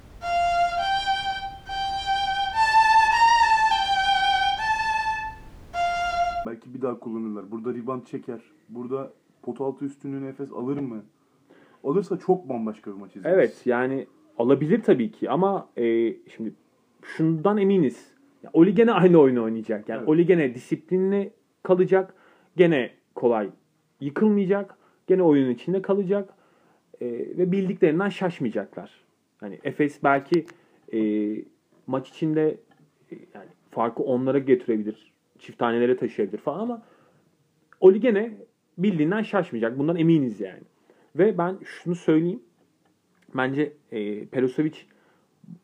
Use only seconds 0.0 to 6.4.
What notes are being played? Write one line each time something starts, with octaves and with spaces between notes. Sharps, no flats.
F5
G5
G5
A5
A#5
A5
G5
A5
F5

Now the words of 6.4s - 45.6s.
Belki bir daha kullanırlar. Burada rebound çeker. Burada pot altı üstünlüğü nefes alır mı? Alırsa çok bambaşka bir maç izleriz. Evet yani alabilir tabii ki ama e, şimdi şundan eminiz. Ya, Oli gene aynı oyunu oynayacak. Yani Evet. Oli gene disiplinli kalacak. Gene kolay yıkılmayacak. Gene oyunun içinde kalacak. E, ve bildiklerinden şaşmayacaklar. Hani Efes belki e, maç içinde e, yani farkı onlara getirebilir. Çift tanelere taşıyabilir falan ama Oli gene bildiğinden şaşmayacak. Bundan eminiz yani. Ve ben şunu söyleyeyim. Bence e, Perosovic